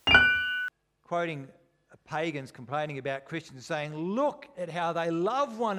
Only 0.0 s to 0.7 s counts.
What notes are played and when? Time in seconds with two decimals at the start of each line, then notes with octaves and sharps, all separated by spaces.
0.07 F7
0.11 D7
0.14 F#6